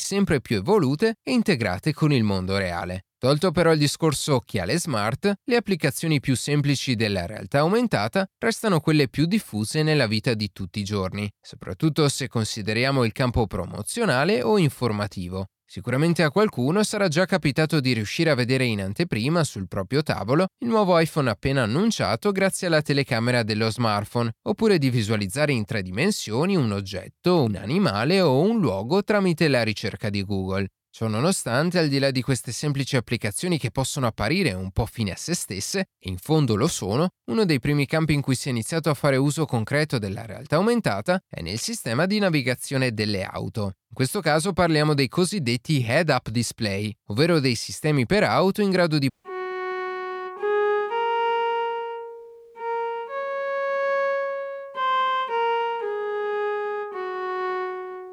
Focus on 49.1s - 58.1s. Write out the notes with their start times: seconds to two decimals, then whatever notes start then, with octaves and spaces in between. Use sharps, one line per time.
49.28 F#4
50.38 G#4
50.93 A#4
52.57 A#4
53.11 C#5
54.75 C5
55.30 A#4
55.84 G#4
56.95 F#4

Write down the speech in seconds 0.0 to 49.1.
sempre più evolute e integrate con il mondo reale. Tolto però il discorso occhiale smart, le applicazioni più semplici della realtà aumentata restano quelle più diffuse nella vita di tutti i giorni, soprattutto se consideriamo il campo promozionale o informativo. Sicuramente a qualcuno sarà già capitato di riuscire a vedere in anteprima sul proprio tavolo il nuovo iPhone appena annunciato grazie alla telecamera dello smartphone, oppure di visualizzare in tre dimensioni un oggetto, un animale o un luogo tramite la ricerca di Google. Ciononostante, al di là di queste semplici applicazioni che possono apparire un po' fine a se stesse, e in fondo lo sono, uno dei primi campi in cui si è iniziato a fare uso concreto della realtà aumentata è nel sistema di navigazione delle auto. Questo caso parliamo dei cosiddetti head-up display, ovvero dei sistemi per auto in grado di